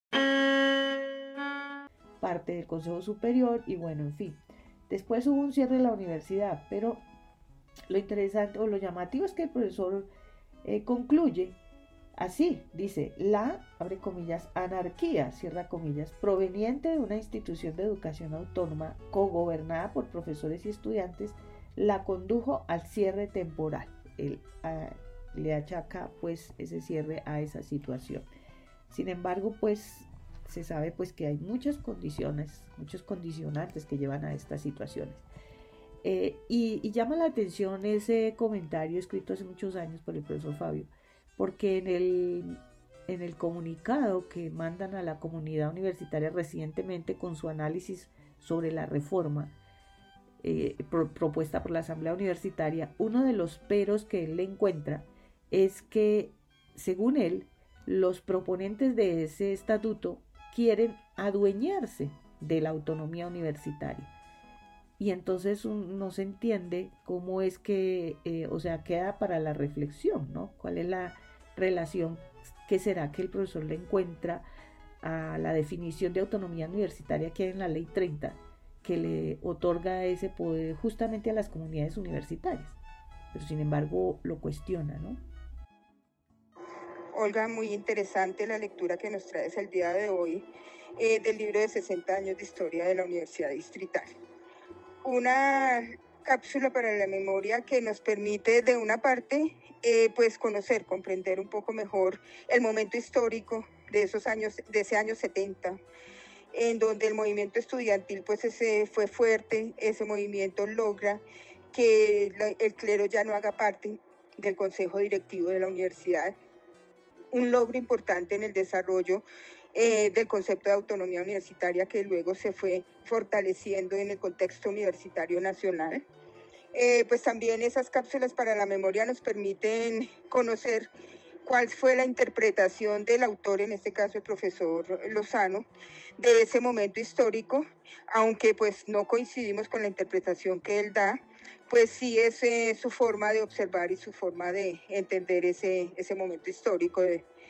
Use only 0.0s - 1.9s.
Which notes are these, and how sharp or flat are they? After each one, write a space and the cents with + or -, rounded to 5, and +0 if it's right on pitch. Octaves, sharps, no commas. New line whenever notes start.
C#4 -30
C#4 +35